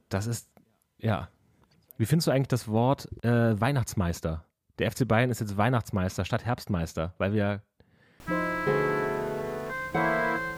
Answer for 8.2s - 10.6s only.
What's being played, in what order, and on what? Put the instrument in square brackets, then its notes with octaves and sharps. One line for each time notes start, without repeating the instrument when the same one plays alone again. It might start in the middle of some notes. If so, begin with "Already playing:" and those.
[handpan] F3 D#4 C5 [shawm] E4
[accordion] B2 A3 [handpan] D3 [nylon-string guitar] F#4 G#4 C5
[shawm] C5
[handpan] E3 A4 C#5 [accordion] A#3 E4 [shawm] C5 [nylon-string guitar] F#5